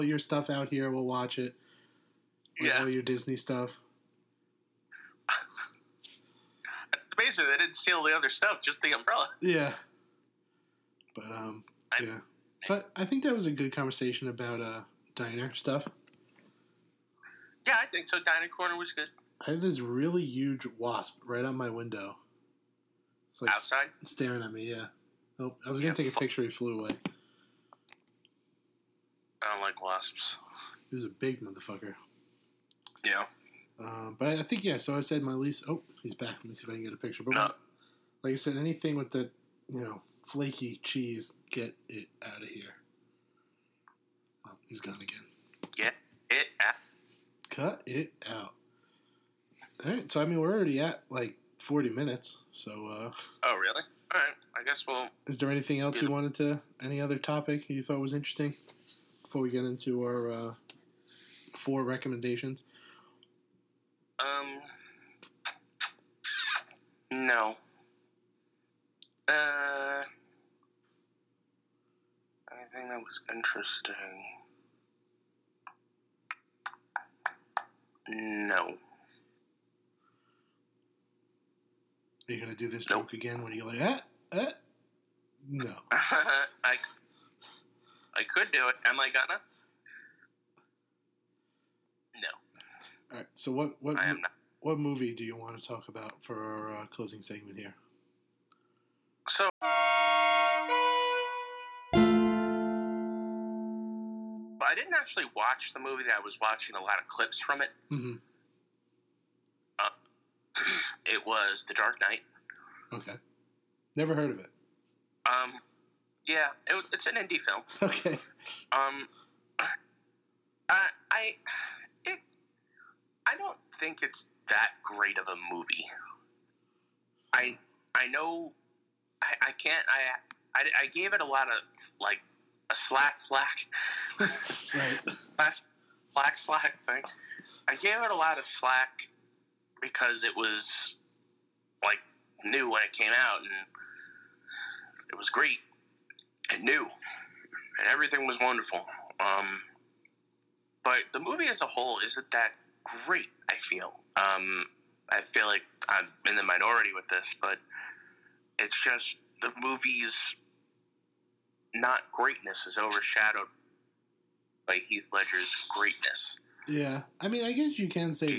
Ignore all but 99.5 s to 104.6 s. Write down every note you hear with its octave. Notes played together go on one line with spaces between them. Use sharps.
D#4 F5 C#6
B4
A3 F4 F5